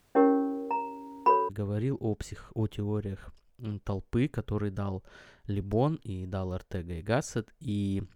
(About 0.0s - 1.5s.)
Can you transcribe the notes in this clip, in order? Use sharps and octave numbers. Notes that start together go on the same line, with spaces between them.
C#4 E4 G4 A#4 C#5
A#5
F#4 A4 C#5 B5